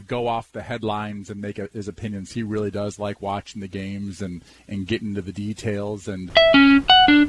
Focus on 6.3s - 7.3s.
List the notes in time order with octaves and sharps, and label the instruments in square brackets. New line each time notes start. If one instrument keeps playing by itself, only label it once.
[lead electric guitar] E5
C#4
F#5
D4